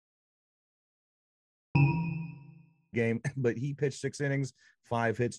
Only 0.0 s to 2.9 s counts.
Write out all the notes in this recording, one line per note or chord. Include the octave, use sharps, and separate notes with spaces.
C#3 E3 D#7 E7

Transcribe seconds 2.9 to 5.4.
game, but he pitched six innings, five hits,